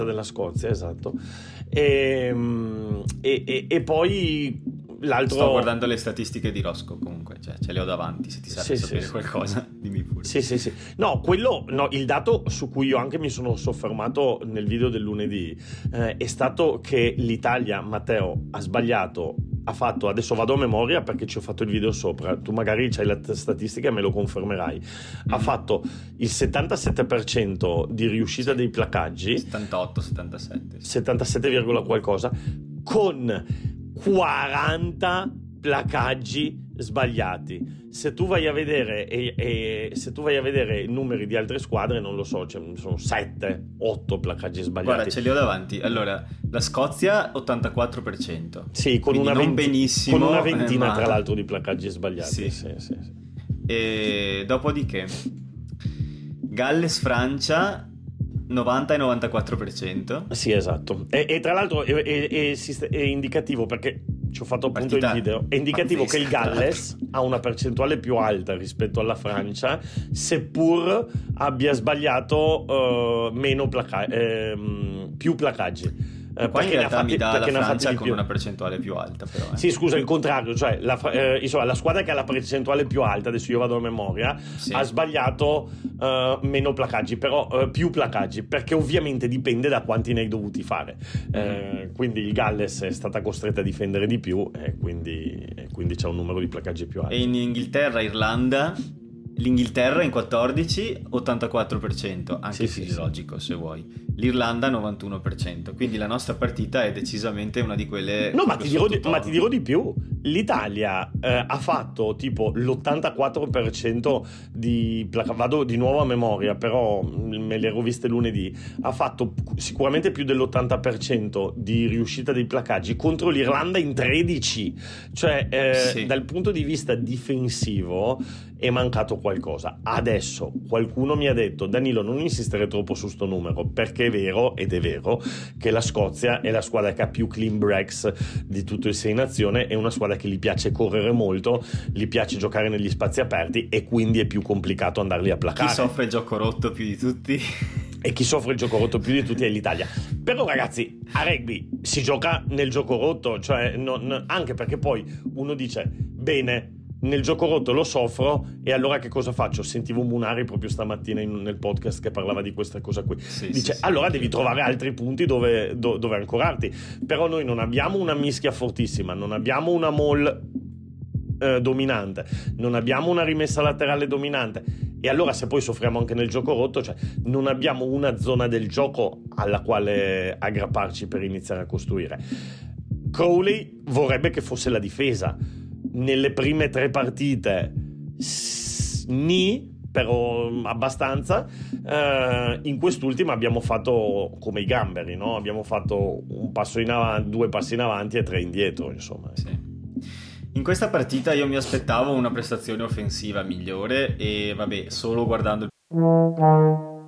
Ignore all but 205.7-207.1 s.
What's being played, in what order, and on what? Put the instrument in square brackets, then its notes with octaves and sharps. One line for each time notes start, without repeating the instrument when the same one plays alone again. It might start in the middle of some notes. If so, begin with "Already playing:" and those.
[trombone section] E3
D#3